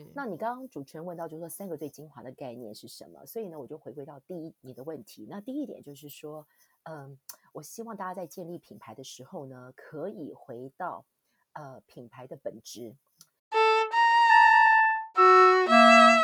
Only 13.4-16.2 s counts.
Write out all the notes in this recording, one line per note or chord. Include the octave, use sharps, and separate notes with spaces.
A4
A#5
A5
F#4 E6
A#3 E5